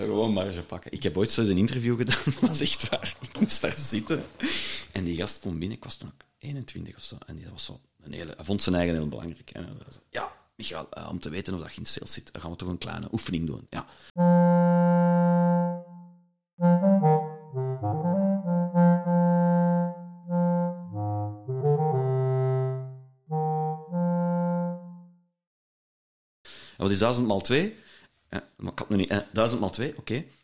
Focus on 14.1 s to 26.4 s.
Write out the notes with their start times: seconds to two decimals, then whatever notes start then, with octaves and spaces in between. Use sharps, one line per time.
14.18 F3
16.61 F3
16.82 G3
17.01 D#3
17.53 C3
17.82 G#2
17.93 D#3
18.02 F3
18.13 G3
18.43 F3
18.73 F3
19.04 F3
20.26 F3
20.86 G#2
21.48 C3
21.62 D3
21.77 D#3
21.93 C3
23.29 D#3
23.90 F3